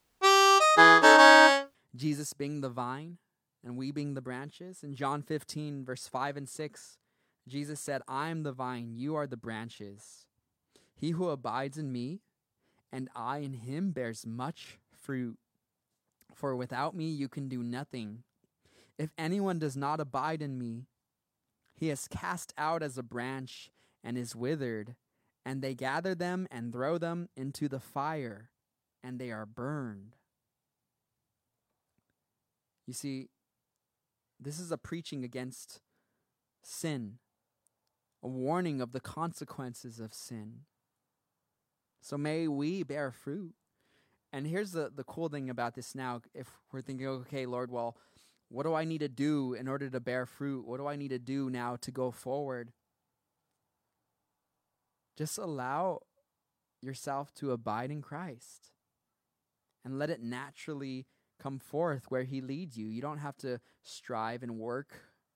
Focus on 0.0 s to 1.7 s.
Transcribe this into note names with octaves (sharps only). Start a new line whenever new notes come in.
G4
D#5
E3 G#4
C#4 D#4 A4
C#4